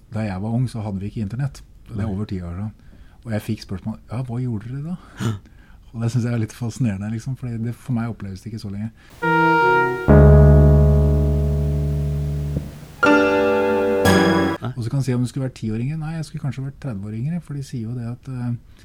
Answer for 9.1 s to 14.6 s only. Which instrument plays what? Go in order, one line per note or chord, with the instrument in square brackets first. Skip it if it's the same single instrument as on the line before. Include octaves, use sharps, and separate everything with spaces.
[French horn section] E3 [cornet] A#4
[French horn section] C3 F#4
[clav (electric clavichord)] D2 G#3
[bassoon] G2 [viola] A3 G#5 [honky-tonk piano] D4 F6
[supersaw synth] F#2 G3 G#6 [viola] E3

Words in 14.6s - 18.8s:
Og så kan du si om du skulle vært tiåringer. Nei, jeg skulle kanskje vært 30-åringer, for de sier jo det at uh,